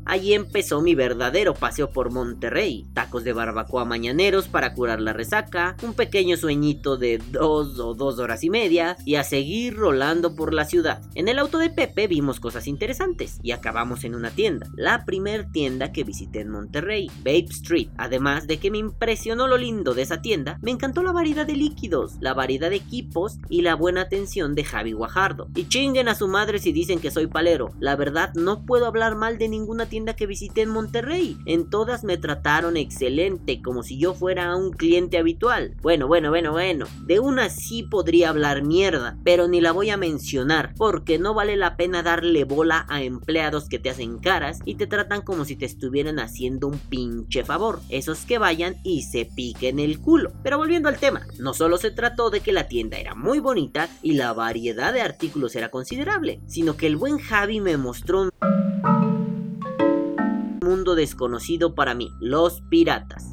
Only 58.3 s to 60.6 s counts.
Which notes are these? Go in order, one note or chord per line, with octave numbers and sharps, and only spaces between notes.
F3 G3 G#3 C#5
D3 F3 F#3 A3 A5
A4
C5 C#6
D4 E4 A4 C#5
G#3 A#3 C#4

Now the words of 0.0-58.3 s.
Allí empezó mi verdadero paseo por Monterrey. Tacos de barbacoa mañaneros para curar la resaca, un pequeño sueñito de dos o dos horas y media y a seguir rolando por la ciudad. En el auto de Pepe vimos cosas interesantes y acabamos en una tienda, la primer tienda que visité en Monterrey, Babe Street. Además de que me impresionó lo lindo de esa tienda, me encantó la variedad de líquidos, la variedad de equipos y la buena atención de Javi Guajardo. Y chinguen a su madre si dicen que soy palero. La verdad no puedo hablar mal de ninguna tienda que visité en Monterrey. En todas me trataron excelente, como si yo fuera un cliente habitual. Bueno, bueno, bueno, bueno. De una sí podría hablar mierda, pero ni la voy a mencionar, porque no vale la pena darle bola a empleados que te hacen caras y te tratan como si te estuvieran haciendo un pinche favor. Esos que vayan y se piquen el culo. Pero volviendo al tema, no solo se trató de que la tienda era muy bonita y la variedad de artículos era considerable, sino que el buen Javi me mostró un